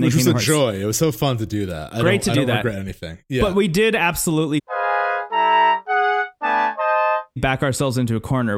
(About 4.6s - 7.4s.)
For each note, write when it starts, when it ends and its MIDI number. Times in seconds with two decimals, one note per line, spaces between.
4.70 5.22 68
4.70 5.22 71
4.70 5.22 72
4.70 5.22 75
4.70 5.22 77
4.70 5.22 80
5.31 5.72 55
5.31 5.72 64
5.31 5.72 69
5.31 5.72 82
5.88 6.21 68
5.88 6.21 78
6.42 6.67 57
6.42 6.67 59
6.42 6.67 62
6.42 6.67 80
6.42 6.67 81
6.78 7.16 72
6.78 7.16 75
6.78 7.16 81